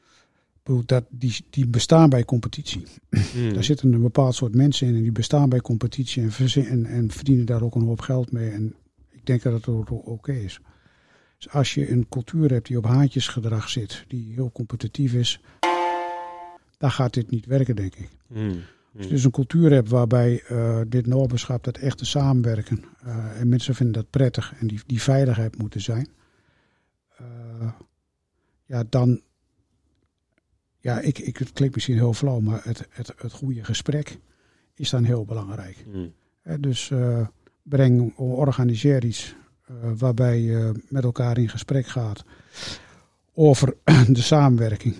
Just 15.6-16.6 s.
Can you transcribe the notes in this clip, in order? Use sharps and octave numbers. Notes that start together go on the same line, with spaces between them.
F3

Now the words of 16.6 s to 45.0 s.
dan gaat dit niet werken, denk ik. Hmm. Als je dus een cultuur hebt waarbij eh, dit Noorberschap, dat echte samenwerken, eh, en mensen vinden dat prettig en die, die veiligheid moet er zijn, eh, ja, dan, ja, ik, ik, het klinkt misschien heel flauw, maar het, het, het goede gesprek is dan heel belangrijk. Hmm. Dus breng, organiseer iets waarbij je met elkaar in gesprek gaat over de samenwerking.